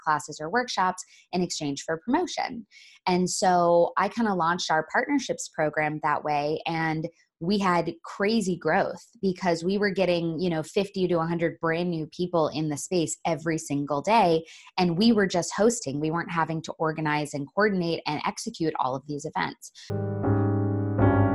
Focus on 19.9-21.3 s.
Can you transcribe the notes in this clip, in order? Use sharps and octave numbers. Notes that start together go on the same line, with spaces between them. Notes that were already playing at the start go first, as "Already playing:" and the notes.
Already playing: G#2 D#3 G3
G#2 G3 C#4
G#1 G2 G3 C#4 G4